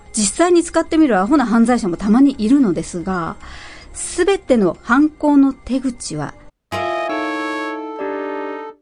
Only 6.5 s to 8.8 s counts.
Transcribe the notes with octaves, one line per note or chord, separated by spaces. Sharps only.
E4 F4 A#4 D#5 G#5
D#4 A4 C#5 E6 D7
D4 D#4 G4 D5